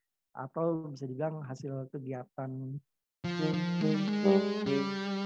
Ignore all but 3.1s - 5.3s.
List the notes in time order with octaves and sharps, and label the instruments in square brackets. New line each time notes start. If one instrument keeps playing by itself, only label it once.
[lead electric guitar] F3
[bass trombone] D#3
[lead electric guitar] F3
[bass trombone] D#3 [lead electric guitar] G#3
[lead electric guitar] G3
G#3
[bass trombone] G3
[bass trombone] C#3 [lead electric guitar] G3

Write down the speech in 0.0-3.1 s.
atau bisa dibilang hasil kegiatan